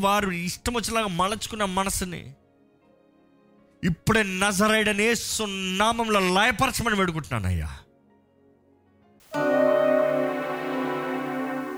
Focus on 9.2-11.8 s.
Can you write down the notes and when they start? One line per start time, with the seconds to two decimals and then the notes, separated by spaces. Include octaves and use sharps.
9.34 D3 C4 D4 F#4 D#5
10.28 D#3 E3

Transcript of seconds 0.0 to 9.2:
వారు ఇష్టం వచ్చేలాగా మలచుకున్న మనసుని ఇప్పుడే నజరైడనే సున్నామంలో లయపరచమని వేడుకుంటున్నానయ్యా.